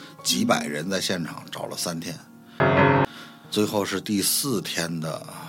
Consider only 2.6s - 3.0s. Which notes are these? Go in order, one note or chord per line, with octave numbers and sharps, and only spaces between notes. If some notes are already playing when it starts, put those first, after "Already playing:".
Already playing: G#1 F#2 C#3
G#1 F#2 C#3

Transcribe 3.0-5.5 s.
最后是第四天的